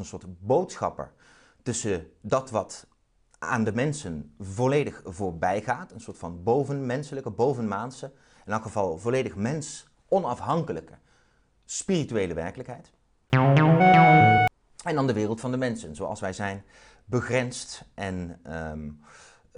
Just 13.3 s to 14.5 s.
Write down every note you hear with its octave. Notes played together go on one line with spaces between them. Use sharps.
C3
C#3
D#3
E3
F#3 F#5
E3
D#3
A2